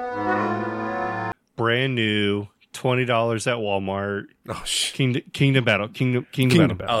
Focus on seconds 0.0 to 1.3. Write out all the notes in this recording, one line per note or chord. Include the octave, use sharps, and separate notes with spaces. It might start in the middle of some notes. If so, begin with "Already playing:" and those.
Already playing: B3
G#2
F#4
A2 F4
B3
F#3
A2